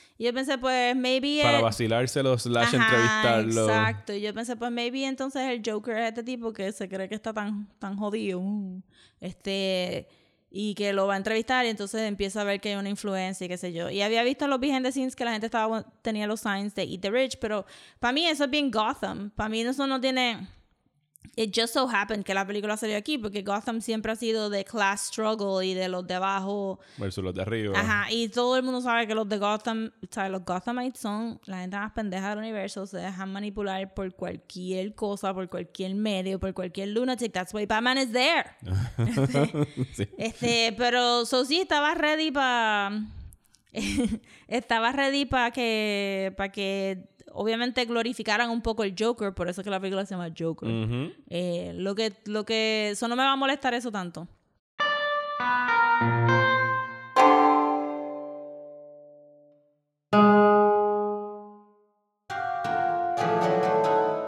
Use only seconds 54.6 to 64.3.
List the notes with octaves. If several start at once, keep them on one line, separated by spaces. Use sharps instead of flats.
D5
B3
A#4
A#2
C5
D3 G4 C5
G#3
F#4 G4 F5 G5
A#3 F4 F#4
E3 F3 A3 G4 G#4 D5
F#3 G3 E4 G4 C#5
A3 C5
D#4 E4 A4 B4